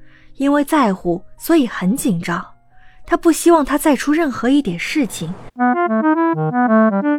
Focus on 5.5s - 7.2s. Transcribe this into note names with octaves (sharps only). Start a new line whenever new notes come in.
B3
F4
A3
D#4
E4
D#3
B3
A3
G3
D4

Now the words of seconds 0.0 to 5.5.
因为在乎，所以很紧张。他不希望他再出任何一点事情，